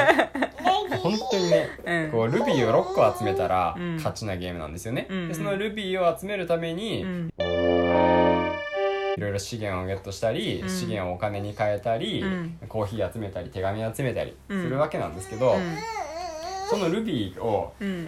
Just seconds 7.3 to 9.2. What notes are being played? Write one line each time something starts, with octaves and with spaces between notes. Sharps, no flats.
F2 D5
D#4
G4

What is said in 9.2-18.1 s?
いろいろ資源をゲットしたり、うん。資源をお金に変えたり、うん。コーヒー集めたり手紙集めたりすうんるわけなんですけど、うんそのルビーを、うん。